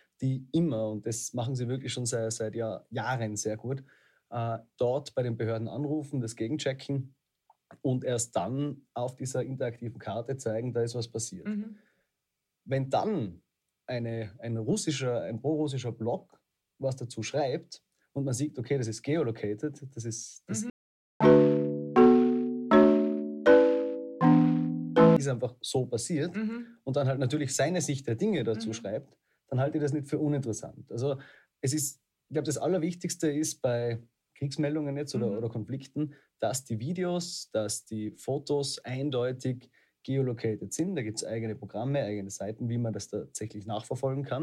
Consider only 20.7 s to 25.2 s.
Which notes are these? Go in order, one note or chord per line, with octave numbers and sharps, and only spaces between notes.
D3 A3 D4 F#4 B4
B3 F#4 A4
A3 D4 F#4 C#5
C#4 E4 B4 D5
E3 B3 D4
E3 A3 C#4 E4 B4